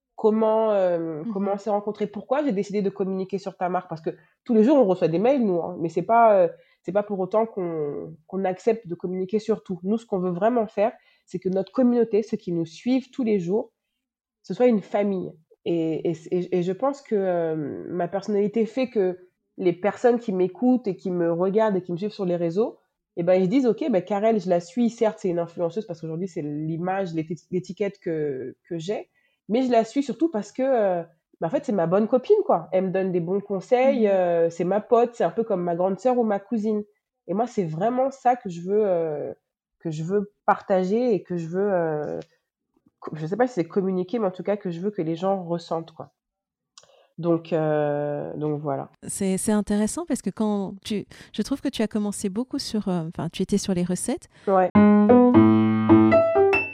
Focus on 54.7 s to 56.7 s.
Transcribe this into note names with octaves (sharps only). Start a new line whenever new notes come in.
G#3
B3
A2
A2
E5
G4
E7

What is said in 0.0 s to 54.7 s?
Comment, euh, Mhm. comment on s'est rencontrés, pourquoi j'ai décidé de communiquer sur ta marque, parce que tous les jours on reçoit des mails, nous, hein, mais c'est pas, euh, c'est pas pour autant qu'on qu'on accepte de communiquer sur tout. Nous, ce qu'on veut vraiment faire, c'est que notre communauté, ceux qui nous suivent tous les jours, ce soit une famille. Et, et, et- je pense que euh, ma personnalité fait que les personnes qui m'écoutent et qui me regardent et qui me suivent sur les réseaux, eh ben, ils se disent, OK, ben, Karel, je la suis. Certes, c'est une influenceuse parce qu'aujourd'hui, c'est l'image, l'éti- l'étiquette que, que j'ai. Mais je la suis surtout parce que, euh, mais en fait, c'est ma bonne copine, quoi. Elle me donne des bons conseils, Mhm. euh, c'est ma pote, c'est un peu comme ma grande sœur ou ma cousine. Et moi, c'est vraiment ça que je veux, que je veux partager et que je veux, euh, je sais pas si c'est communiquer, mais en tout cas que je veux que les gens ressentent, quoi. Donc, euh, donc voilà. C'est intéressant parce que quand tu, je trouve que tu as commencé beaucoup sur, euh, enfin, tu étais sur les recettes, Ouais.